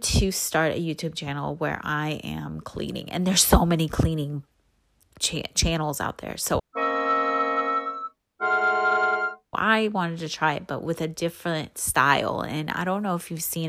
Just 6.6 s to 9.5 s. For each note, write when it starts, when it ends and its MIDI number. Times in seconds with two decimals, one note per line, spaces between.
6.76 8.07 58
6.76 8.07 60
6.76 8.07 61
6.76 8.07 75
6.76 8.07 85
6.76 8.07 88
8.41 9.30 56
8.41 9.30 57
8.41 9.30 65
8.41 9.30 78
8.41 9.30 84
8.41 9.30 89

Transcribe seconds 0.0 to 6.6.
to start a YouTube channel where I am cleaning, and there's so many cleaning channels out there. So